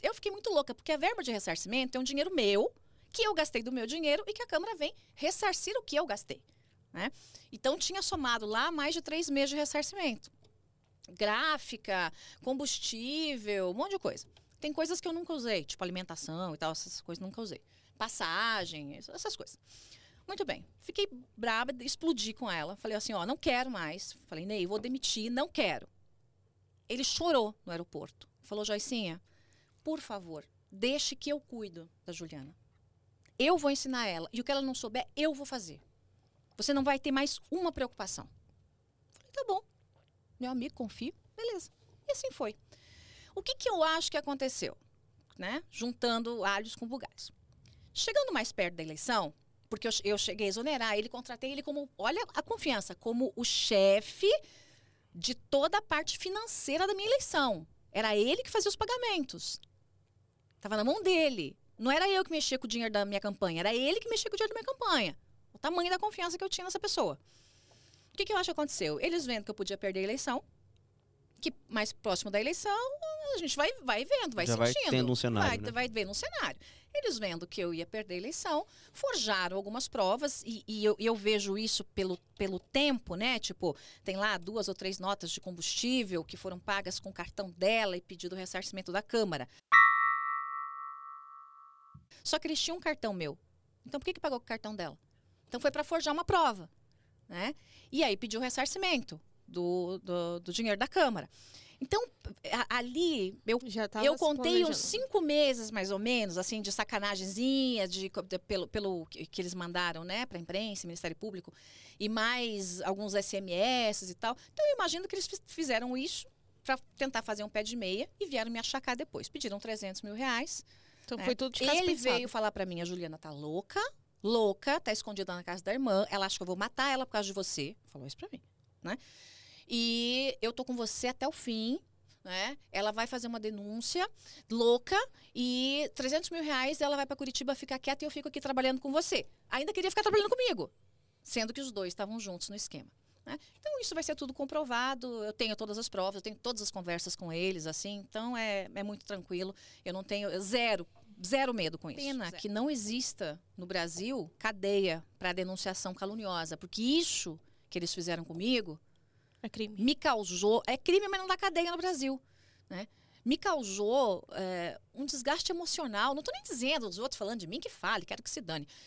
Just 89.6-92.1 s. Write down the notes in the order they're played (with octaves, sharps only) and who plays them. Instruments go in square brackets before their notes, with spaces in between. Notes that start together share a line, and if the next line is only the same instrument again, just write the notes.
[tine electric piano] C#6 D6 E6 A#6 B6